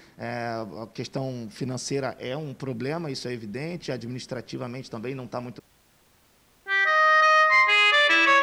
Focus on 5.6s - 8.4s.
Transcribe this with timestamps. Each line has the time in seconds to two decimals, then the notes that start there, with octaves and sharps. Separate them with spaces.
6.68 G4
6.86 D#5
7.22 D#5
7.51 C6
7.68 G#4
7.93 D5
8.09 E4
8.26 C#5